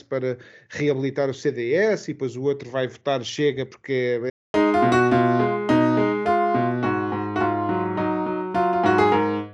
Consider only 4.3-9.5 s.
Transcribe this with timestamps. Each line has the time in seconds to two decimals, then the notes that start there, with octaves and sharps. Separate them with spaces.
4.54 G#3 D#4
4.74 F4
4.82 B2
4.92 F#4
5.11 B2 F4
5.39 G#3
5.69 B2 D#4
5.97 G#3
6.25 G#3 F4
6.54 B2
6.83 G#2 F#4
7.12 G#2
7.36 F#4
7.40 G#2 F4
7.69 F#3
7.97 F#3 D#4
8.26 F#3
8.54 F#3 F4
8.73 F4
8.83 G#2 F#4
8.98 G#4
9.12 G#2 A#4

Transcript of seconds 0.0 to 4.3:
para reabilitar o CDS, e depois o outro vai votar Chega porque é,